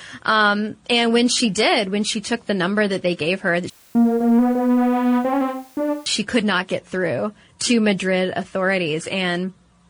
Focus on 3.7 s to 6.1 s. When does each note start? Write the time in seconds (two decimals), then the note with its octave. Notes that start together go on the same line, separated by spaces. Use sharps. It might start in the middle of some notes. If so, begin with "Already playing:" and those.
3.95 A#3
4.20 A#3
4.39 B3
4.55 B3
5.24 C4
5.33 C#4
5.41 C4
5.77 D4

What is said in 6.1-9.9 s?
she could not get through to Madrid authorities and